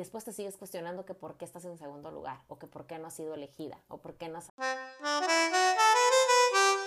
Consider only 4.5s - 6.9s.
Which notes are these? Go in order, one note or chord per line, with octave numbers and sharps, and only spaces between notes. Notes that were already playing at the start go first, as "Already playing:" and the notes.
C4
D4
F#4
E4
F#4
A4
B4
C5
B4
G4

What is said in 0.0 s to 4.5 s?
después te sigues cuestionando que por qué estás en segundo lugar, o que por qué no has sido elegida, o por qué no has